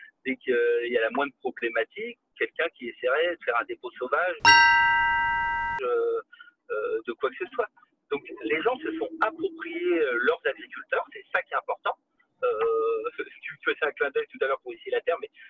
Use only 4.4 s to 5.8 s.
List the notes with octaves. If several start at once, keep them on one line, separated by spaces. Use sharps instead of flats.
A#5 E6 G6 B6 F7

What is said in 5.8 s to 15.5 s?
euh, euh, de quoi que ce soit. Donc les gens se sont appropriés euh, leurs agriculteurs, c'est ça qui est important. Euh, tu faisais un clin d'œil tout à l'heure pour ici la terre, mais,